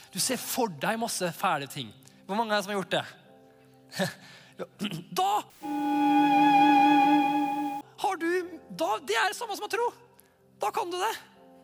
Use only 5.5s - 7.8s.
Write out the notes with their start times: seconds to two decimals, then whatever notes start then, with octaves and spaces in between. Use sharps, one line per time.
5.66 D4 G#5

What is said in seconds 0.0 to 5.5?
Du ser for deg masse fæle ting. Hvor mange er det som har gjort det? Da